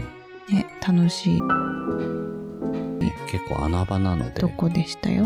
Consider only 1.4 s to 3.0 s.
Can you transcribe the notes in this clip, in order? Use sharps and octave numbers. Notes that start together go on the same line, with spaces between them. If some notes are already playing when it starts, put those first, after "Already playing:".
Already playing: E3 G3 C4 D6
E6 F#6
E3 G#3 B3
E3 A3 C4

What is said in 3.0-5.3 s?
ね結構穴場なのでと、こでしたよ？